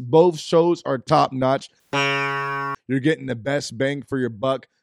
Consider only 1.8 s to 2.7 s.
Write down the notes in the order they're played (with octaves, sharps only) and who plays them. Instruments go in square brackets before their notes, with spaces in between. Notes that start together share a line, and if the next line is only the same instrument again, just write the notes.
[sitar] C#3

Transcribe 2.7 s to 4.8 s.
You're getting the best bang for your buck.